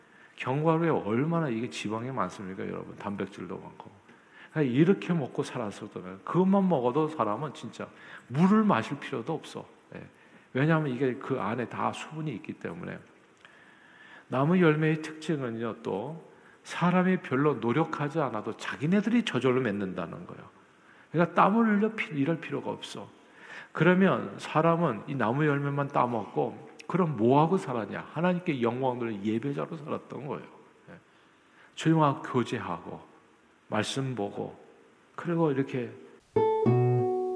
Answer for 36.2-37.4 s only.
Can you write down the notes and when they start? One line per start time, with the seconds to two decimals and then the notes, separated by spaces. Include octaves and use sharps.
36.36 A4
36.66 B2 F#4